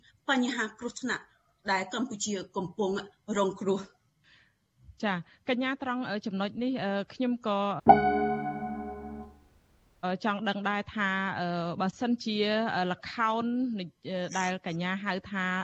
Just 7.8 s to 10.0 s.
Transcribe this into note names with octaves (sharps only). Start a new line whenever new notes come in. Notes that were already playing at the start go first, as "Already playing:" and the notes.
D2 G#3 F#5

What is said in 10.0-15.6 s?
ចង់ដឹងដែរថាបើសិនជាលខោនដែលកញ្ញាហៅថា